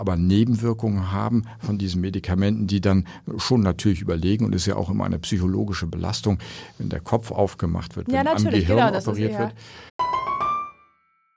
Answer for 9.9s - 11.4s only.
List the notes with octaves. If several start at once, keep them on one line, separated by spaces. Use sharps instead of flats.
B5
C6
C#6
D6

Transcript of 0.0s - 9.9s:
aber Nebenwirkungen haben von diesen Medikamenten, die dann schon natürlich überlegen und ist ja auch immer eine psychologische Belastung, wenn der Kopf aufgemacht wird, wenn Ja, am Gehirn genau, ist operiert ja- wird.